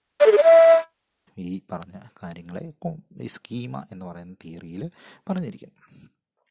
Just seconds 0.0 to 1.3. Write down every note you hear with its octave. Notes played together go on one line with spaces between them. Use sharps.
D5
A4
G#4
D5
E5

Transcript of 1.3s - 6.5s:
ഈ പറഞ്ഞ കാര്യങ്ങളെ ഈ സ്കീമ എന്ന് പറയുന്ന തിയറിയിൽ പറഞ്ഞിരിക്കുന്നത്.